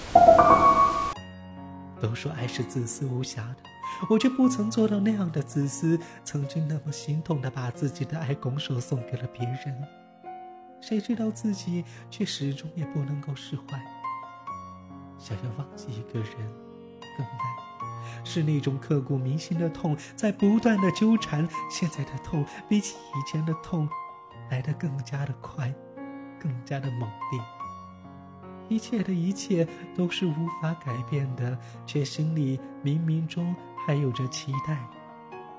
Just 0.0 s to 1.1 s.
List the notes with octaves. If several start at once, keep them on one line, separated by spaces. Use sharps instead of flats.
F5
E5
D6
C#6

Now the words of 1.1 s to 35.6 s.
都说爱是自私无瑕的，我却不曾做到那样的自私。曾经那么心痛的把自己的爱拱手送给了别人，谁知道自己却始终也不能够释怀。想要忘记一个人更难。是那种刻骨铭心的痛，在不断的纠缠。现在的痛比起以前的痛，来得更加的快，更加的猛烈。一切的一切都是无法改变的，却心里冥冥中还有着期待。